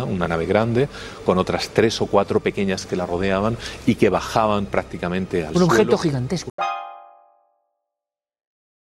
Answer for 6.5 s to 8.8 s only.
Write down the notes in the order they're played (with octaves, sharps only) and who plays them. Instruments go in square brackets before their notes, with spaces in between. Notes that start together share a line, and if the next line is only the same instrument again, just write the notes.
[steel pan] D5 F5 G5 G#5 C6 D#6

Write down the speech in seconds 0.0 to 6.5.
una nave grande, con otras tres o cuatro pequeñas que la rodeaban y que bajaban prácticamente al Un objeto suelo. gigantesco.